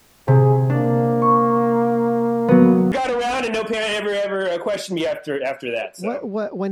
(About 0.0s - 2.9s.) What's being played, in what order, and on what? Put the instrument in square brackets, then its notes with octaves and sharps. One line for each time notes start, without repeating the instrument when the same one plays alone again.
[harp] C3 [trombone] G#4
[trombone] A#3 [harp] D4
[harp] C#6
F#3 B3